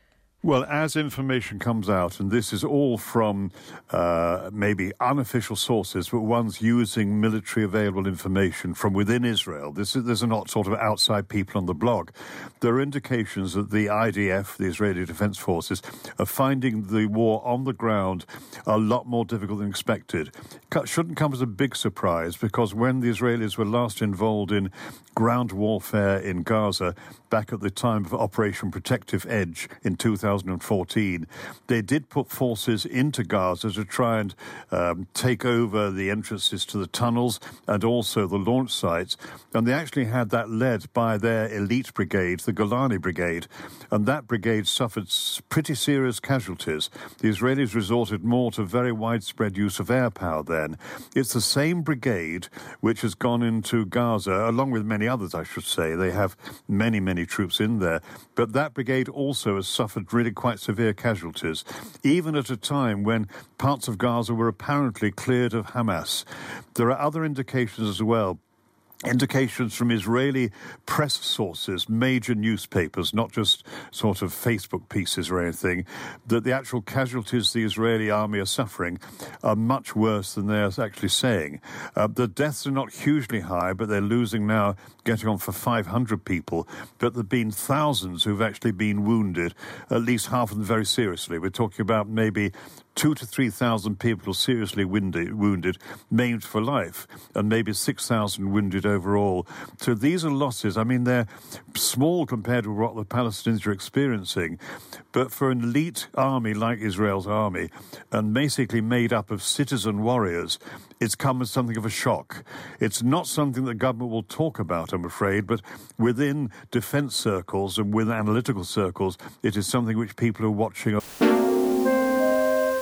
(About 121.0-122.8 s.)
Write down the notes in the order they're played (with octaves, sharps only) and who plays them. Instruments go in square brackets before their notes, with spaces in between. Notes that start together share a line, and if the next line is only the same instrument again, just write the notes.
[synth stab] A3 A#3 D4 [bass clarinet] C4 [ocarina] F#4
[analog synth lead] C5
[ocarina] D#5